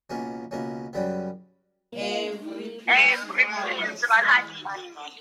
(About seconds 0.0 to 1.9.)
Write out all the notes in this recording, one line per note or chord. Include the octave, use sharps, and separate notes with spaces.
C#2 B2 A#3 C#4
C#2 B2 A#3 C#4
F#2 C#3 G3 B3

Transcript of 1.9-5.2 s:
every principality,